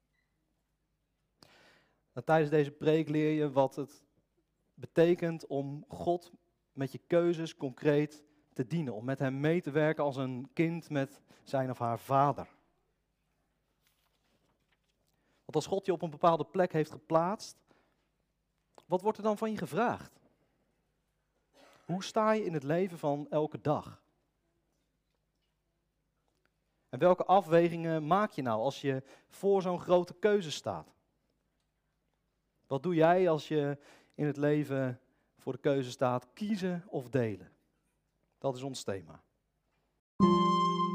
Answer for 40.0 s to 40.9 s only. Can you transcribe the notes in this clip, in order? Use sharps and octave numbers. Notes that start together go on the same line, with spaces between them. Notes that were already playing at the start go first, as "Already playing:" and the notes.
F3 G3 C6